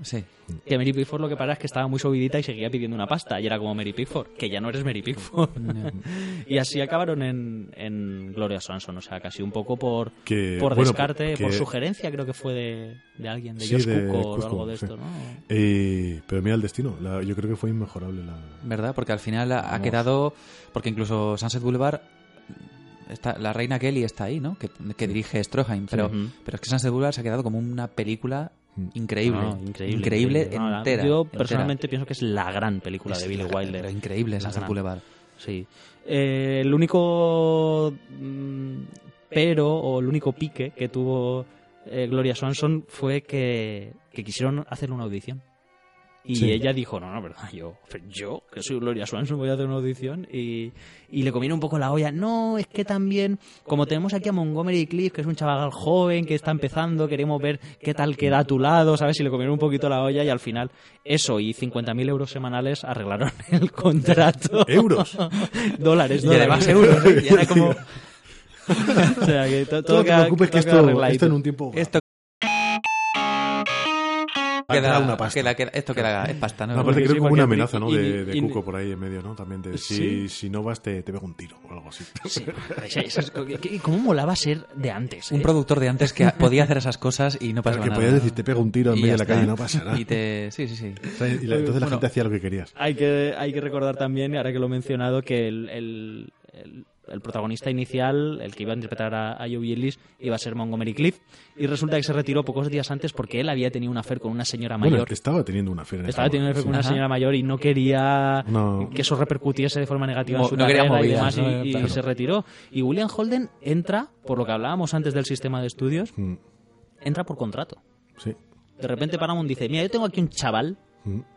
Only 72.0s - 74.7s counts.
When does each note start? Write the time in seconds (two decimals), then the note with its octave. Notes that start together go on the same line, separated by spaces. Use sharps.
72.43 A3 G#5
72.86 A5
73.16 G#3 C#4
73.67 C#5 D#5
73.85 D#4
74.36 C#4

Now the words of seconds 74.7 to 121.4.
queda, una pasta. queda- queda- esto queda, es pasta, ¿no? No, aparte creo que hubo una amenaza, ¿no? y- De, de y- Cuco por ahí en medio, ¿no? También de si, ¿Sí? si no vas te, te pego un tiro o algo así. Sí, que- que- ¿Cómo molaba ser de antes? Un eh? productor de antes que podía hacer esas cosas y no pasaba que nada. podías decir te pego un tiro en Y medio de la calle y no pasa nada. Y te... Sí, sí, sí. O sea, y la- entonces la Bueno. gente hacía lo que querías. Hay que, hay que recordar también, ahora que lo he mencionado, que el, el- el- el protagonista inicial, el que iba a interpretar a, a Joe Ellis, iba a ser Montgomery Cliff, y resulta que se retiró pocos días antes porque él había tenido una affair con una señora Bueno, mayor. estaba teniendo una en Estaba teniendo una affair con una señora mayor y no quería No. que eso repercutiese de forma negativa Mo- en su no quería carrera y movidas, demás, ¿no? y, y Claro. se retiró. Y William Holden entra, por lo que hablábamos antes del sistema de estudios, Mm, entra por contrato. Sí. De repente Paramount dice, mira, yo tengo aquí un chaval Mm.